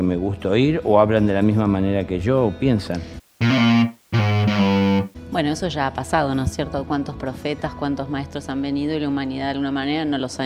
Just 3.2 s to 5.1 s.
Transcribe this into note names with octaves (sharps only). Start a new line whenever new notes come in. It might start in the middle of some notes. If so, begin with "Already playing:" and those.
A#2
C3
A#2
A#2
G#2
G#2
G2